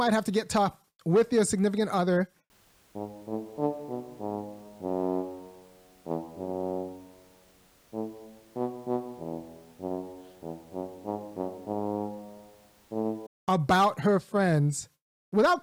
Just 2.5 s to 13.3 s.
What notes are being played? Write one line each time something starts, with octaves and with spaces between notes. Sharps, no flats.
G#2
A2
D3
B2
G#2
F#2
E2
F#2
A2
B2
B2
E2
F#2
E2
F#2
G#2
F#2
G#2
A2